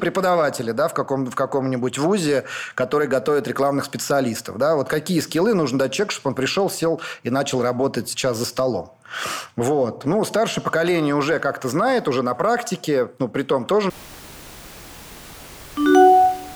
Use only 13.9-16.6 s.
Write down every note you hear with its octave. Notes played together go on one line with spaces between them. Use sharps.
D4
F#4
F#5